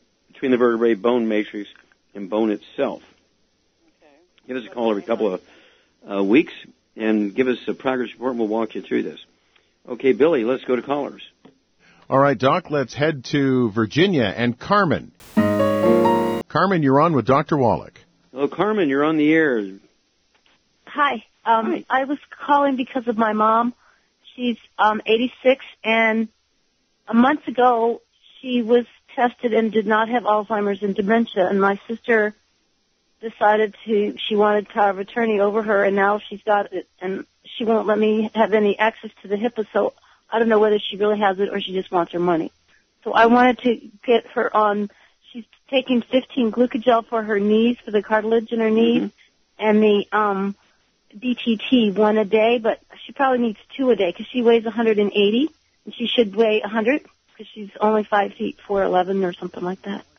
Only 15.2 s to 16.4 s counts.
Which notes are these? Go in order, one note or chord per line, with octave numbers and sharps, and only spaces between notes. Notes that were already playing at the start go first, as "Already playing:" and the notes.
G#2 D#5
C#5
F3 A#3 C#5
A#5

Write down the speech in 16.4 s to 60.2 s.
Carmen, you're on with Dr. Wallach. Hello, Carmen, you're on the air. Hi. Um, I was calling because of my mom. She's um, 86, and a month ago she was tested and did not have Alzheimer's and dementia. And my sister decided to she wanted power of attorney over her, and now she's got it, and she won't let me have any access to the HIPAA. So I don't know whether she really has it or she just wants her money. So I wanted to get her on. She's taking 15 glucogel for her knees for the cartilage in her knees, and the um BTT one a day, but she probably needs two a day because she weighs 180 and she should weigh 100 because she's only five feet four eleven or something like that.